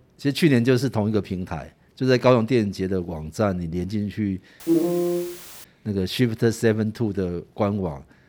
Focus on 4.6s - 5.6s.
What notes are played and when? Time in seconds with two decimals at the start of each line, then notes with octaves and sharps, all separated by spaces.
4.67 E3
4.74 D#3
4.81 F3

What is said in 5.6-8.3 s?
那个 Shift Seven Two 的官网，